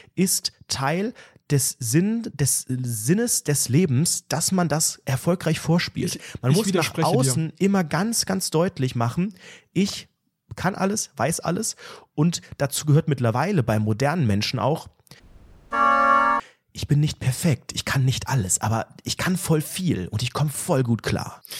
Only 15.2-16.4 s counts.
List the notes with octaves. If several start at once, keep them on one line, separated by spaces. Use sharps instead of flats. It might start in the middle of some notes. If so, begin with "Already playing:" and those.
A#3 C#4 C#5 D5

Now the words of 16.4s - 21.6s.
ich bin nicht perfekt, ich kann nicht alles, aber ich kann voll viel und ich komme voll gut klar.